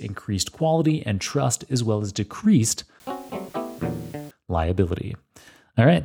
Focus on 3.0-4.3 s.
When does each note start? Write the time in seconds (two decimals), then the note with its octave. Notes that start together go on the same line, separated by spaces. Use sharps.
3.07 C4 C#4 F#4
3.32 F#3 G3 A3 C4
3.54 A3 B3 E4 G4 D#5
3.81 E2 A#2 D3 F#3
4.14 D3